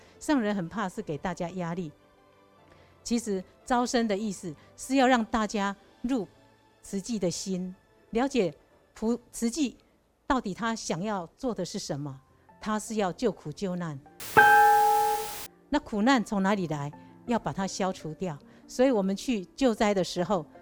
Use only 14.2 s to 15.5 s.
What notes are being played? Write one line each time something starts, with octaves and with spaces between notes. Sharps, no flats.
A4 G#5 G6